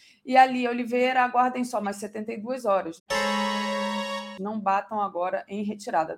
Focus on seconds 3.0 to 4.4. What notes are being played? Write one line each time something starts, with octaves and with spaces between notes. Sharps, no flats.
G#3 G#4 A4 C5 C#5 A#5 B5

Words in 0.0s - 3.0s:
E ali, Oliveira, aguardem só mais 72 horas.